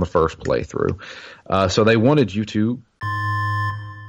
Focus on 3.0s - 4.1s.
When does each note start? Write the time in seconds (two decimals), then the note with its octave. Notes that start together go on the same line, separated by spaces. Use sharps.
3.01 G#2 C6 A6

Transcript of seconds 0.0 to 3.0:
the first playthrough. Uh, so they wanted you to